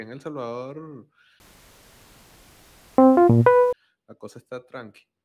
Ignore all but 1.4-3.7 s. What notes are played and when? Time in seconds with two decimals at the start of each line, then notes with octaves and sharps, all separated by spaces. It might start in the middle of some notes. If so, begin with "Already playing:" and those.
2.98 C4
3.17 F4
3.29 A#2
3.46 B4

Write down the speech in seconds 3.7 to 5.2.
la cosa está tranqui.